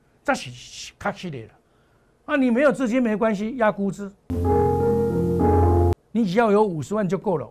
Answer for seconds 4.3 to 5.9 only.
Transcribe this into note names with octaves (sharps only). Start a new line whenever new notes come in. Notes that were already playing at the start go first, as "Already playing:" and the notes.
Already playing: F2 F3 C4
G#4
F1 A#4
G#3 A#4
F3 A#4
F2 G#4
F4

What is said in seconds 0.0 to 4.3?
这是卡起来了。啊，你没有资金没关系，压估值，